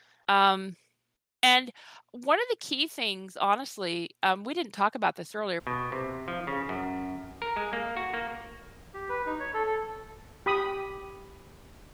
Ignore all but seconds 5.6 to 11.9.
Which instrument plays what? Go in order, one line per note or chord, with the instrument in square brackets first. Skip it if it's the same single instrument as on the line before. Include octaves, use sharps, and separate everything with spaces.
[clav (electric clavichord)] B2
C3
F3
C#3
F#2
A#4
G#3
A#3
F#4
A#3
[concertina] G4
B4
D#4
C#5
A4
A4
[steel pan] G4 B5 D#6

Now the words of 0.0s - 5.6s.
Um, and one of the key things, honestly, um, we didn't talk about this earlier.